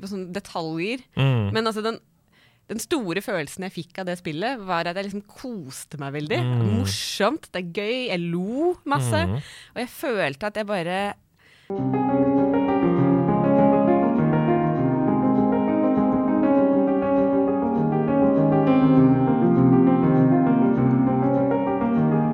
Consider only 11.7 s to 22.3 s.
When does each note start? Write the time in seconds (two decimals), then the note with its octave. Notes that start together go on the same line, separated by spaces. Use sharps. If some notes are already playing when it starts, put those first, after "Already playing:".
Already playing: G3
11.78 C3
11.93 G#4
12.09 C#4
12.23 C#4
12.38 G3
12.54 A#4
12.68 G4
12.83 F3
12.98 C#3
13.14 C#3
13.28 G#3
13.44 C#4
13.58 G#3
13.73 G#4
13.88 F4
14.02 A#3
14.18 D#3
14.33 A#4
14.48 F4
14.63 D#3
14.77 C3
14.92 D#4
15.08 G#3
15.22 C4
15.38 G#3
15.52 A#4
15.68 D#4
15.83 C4
15.97 G#3
16.13 G#3
16.28 D#4
16.43 C#4
16.58 G3
16.73 G3
16.87 G4
17.02 C#4
17.18 G3
17.33 G3
17.48 G#4
17.62 A#3
17.77 D#3
17.92 G4
18.08 C#4
18.22 G#3
18.37 D#3
18.52 G4
18.67 C4
18.82 D#3
18.97 C3
19.13 C3
19.27 A#3
19.42 F3
19.57 C3
19.72 G4
19.87 C4
20.03 D#3
20.16 C3
20.32 F4
20.46 A#3
20.62 G3
20.77 C3
20.91 C3
21.07 C4
21.22 C#4
21.37 G3
21.51 A#4
21.67 G4
21.81 A#3
21.96 D#3
22.12 G#4